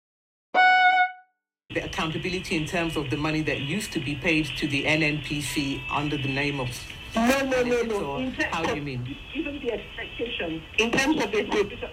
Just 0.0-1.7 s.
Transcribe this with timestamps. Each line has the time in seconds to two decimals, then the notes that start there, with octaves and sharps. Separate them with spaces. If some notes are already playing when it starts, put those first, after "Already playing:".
0.55 F#5